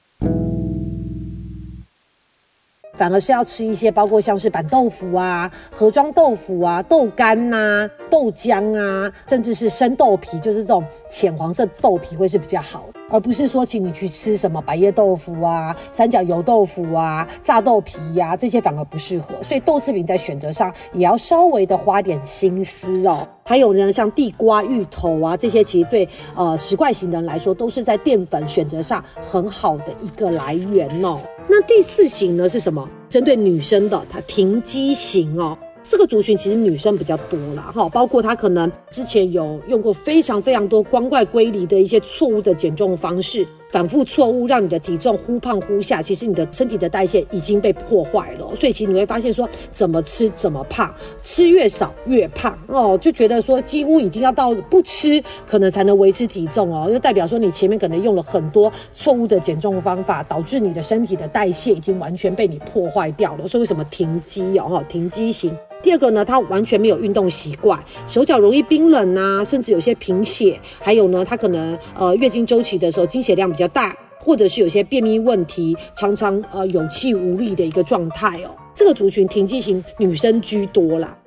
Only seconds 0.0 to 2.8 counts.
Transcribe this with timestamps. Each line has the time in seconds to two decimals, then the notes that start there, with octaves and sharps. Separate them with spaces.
0.22 B1 G#2 E3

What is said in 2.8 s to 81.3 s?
反而是要吃一些，包括像是板豆腐啊、盒装豆腐啊、豆干呐、豆浆啊，甚至是生豆皮，就是这种浅黄色豆皮会是比较好，而不是说请你去吃什么百叶豆腐啊、三角油豆腐啊、炸豆皮呀，这些反而不适合。所以豆制品在选择上也要稍微的花点心思哦。还有呢，像地瓜、芋头啊，这些其实对呃食怪型的人来说，都是在淀粉选择上很好的一个来源哦。那第四型呢是什么？针对女生的，它停机型哦。这个族群其实女生比较多啦，哈，包括她可能之前有用过非常非常多光怪归离的一些错误的减重方式。反复错误让你的体重忽胖忽下，其实你的身体的代谢已经被破坏了，所以其实你会发现说怎么吃怎么胖，吃越少越胖哦，就觉得说几乎已经要到不吃可能才能维持体重哦，就代表说你前面可能用了很多错误的减重方法，导致你的身体的代谢已经完全被你破坏掉了。所以为什么停机哦？停机型。第二个呢，他完全没有运动习惯，手脚容易冰冷啊，甚至有些贫血，还有呢，他可能呃月经周期的时候经血量比较大，或者是有些便秘问题，常常呃有气无力的一个状态哦。这个族群停机型女生居多啦。